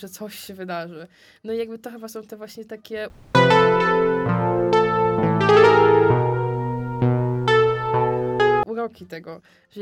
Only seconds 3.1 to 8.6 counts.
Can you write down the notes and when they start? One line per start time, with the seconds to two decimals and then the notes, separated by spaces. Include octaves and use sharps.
3.35 C3 F3 B4
3.50 A4
3.80 A4
4.26 A#2 F3
4.73 A4
5.18 A2 E3
5.41 G4
5.49 G#4
5.57 A4
5.64 A#4
6.10 B2
7.02 B2
7.48 A4
7.94 B2
8.40 G#4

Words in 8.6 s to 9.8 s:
uroki tego, że